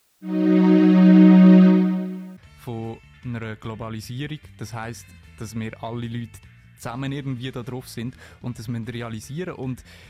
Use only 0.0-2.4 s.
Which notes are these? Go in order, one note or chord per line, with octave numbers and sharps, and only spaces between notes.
F#3 D#4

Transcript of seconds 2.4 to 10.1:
von einer Globalisierung. Das heißt, dass wir alle Leute zusammen irgendwie da drauf sind und das müssen realisieren und